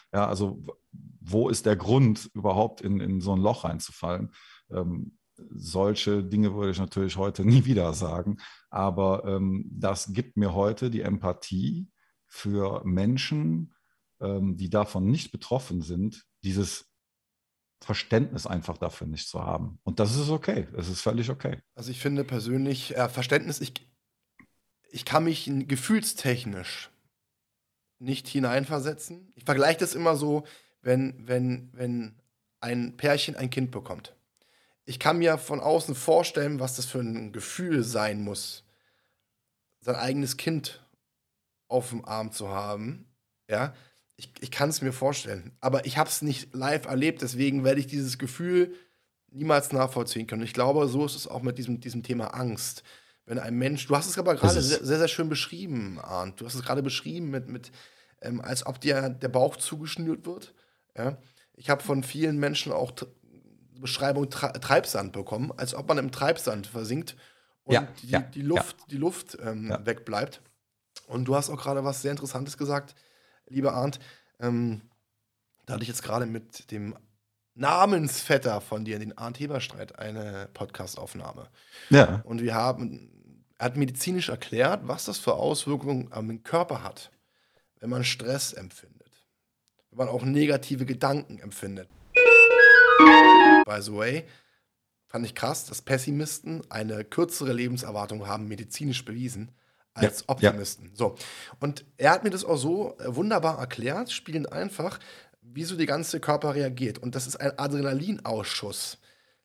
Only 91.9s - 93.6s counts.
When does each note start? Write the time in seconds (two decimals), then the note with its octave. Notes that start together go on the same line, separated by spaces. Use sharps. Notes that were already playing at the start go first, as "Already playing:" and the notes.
92.15 B4 D#7
92.26 A#4 E7
92.50 B4
92.58 G#6
92.75 B4 F#6
92.87 D#6
92.99 D#4 C#6
93.07 G#5
93.11 A#5
93.23 F#4 A#5
93.34 E4
93.40 G#5
93.45 D#4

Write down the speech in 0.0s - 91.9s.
Ja, also wo ist der Grund, überhaupt in, in so ein Loch reinzufallen? Ähm, solche Dinge würde ich natürlich heute nie wieder sagen, aber ähm, das gibt mir heute die Empathie für Menschen, ähm, die davon nicht betroffen sind, dieses Verständnis einfach dafür nicht zu haben. Und das ist okay. Es ist völlig okay. Also ich finde persönlich, äh, Verständnis, ich, ich kann mich gefühlstechnisch nicht hineinversetzen. Ich vergleiche das immer so, wenn, wenn, wenn ein Pärchen ein Kind bekommt. Ich kann mir von außen vorstellen, was das für ein Gefühl sein muss, sein eigenes Kind auf dem Arm zu haben. Ja, ich, ich kann es mir vorstellen. Aber ich habe es nicht live erlebt, deswegen werde ich dieses Gefühl niemals nachvollziehen können. Ich glaube, so ist es auch mit diesem, diesem Thema Angst. Wenn ein Mensch, du hast es aber gerade sehr, sehr, sehr, schön beschrieben, Arndt. Du hast es gerade beschrieben, mit, mit ähm, als ob dir der Bauch zugeschnürt wird. Ja? Ich habe von vielen Menschen auch Beschreibung Treibsand bekommen, als ob man im Treibsand versinkt und ja, die, ja, die, Luft, die Luft ähm, wegbleibt. Und du hast auch gerade was sehr Interessantes gesagt lieber Arndt. Ähm, da hatte ich jetzt gerade mit dem Namensvetter von dir, den Arndt Heberstreit, eine Podcastaufnahme. Ja. Und wir haben, er hat medizinisch erklärt, was das für Auswirkungen am Körper hat, wenn man Stress empfindet. Wenn man auch negative Gedanken empfindet.